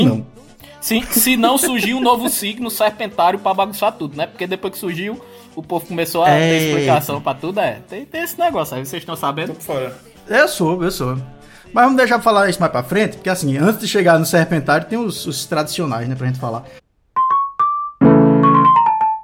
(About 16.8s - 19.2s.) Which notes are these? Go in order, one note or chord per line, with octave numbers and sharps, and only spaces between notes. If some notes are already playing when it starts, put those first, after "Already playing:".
C6
C#6
D6
C#3 E3 A3
C#6
C6
C6
A#5
A5
A5